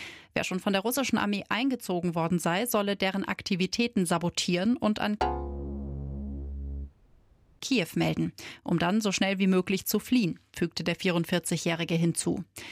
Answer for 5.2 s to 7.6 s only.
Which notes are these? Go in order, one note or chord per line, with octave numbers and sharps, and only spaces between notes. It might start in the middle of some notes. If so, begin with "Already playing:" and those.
C#2 F3 B3 G#4